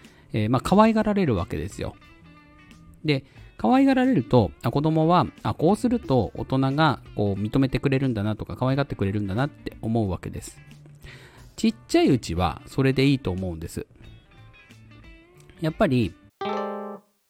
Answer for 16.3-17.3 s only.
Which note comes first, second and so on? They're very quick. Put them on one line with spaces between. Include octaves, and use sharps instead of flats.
G4 G#3 A4 C5 D5